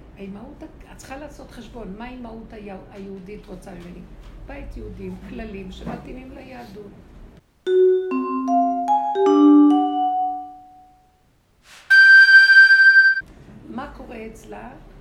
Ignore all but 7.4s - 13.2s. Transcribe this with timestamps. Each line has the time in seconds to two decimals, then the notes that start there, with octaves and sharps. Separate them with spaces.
7.67 F#4
8.11 C4
8.48 F5
8.88 G#5
9.15 G4
9.26 D4
9.70 F#5
11.90 G6